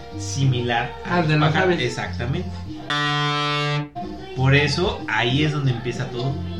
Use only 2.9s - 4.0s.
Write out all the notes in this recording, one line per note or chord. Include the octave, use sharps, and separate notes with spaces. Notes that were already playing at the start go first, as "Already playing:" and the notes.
Already playing: D3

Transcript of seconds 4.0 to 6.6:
Por eso ahí es donde empieza todo.